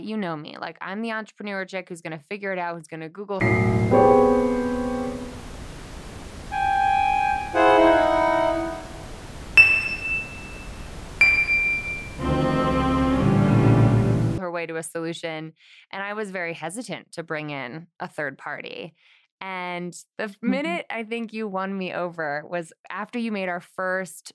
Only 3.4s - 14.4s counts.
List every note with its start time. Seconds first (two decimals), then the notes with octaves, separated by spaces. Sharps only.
3.41 E1 A1 F#3 C7
3.91 B3 C4 G4 G#4 C5 C#5
6.52 G5 G#5
7.54 E4 F4 G#4 C5 F#5
7.77 D#4 E4 F#5
9.57 E7
11.21 D7
12.19 D2 D#3 F3 C4
12.67 C#2
13.14 A#1 A2 D3 E3 G3 C#4 F4